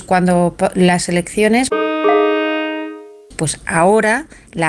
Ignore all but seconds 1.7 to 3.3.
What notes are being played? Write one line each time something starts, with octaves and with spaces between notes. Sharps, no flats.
D#4 A4
G#4 F5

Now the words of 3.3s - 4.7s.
pues ahora la